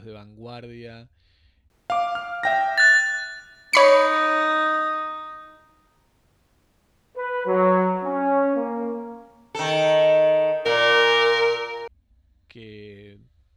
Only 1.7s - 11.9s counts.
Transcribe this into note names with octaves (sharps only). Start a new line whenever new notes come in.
F5 D6
F6
E5 G5 A#6
F#6 A6
D#4 C#5 B5 C#7
B4
F#3
C#4
A#3
D#3 A4
A#2 A#4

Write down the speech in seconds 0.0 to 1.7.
de vanguardia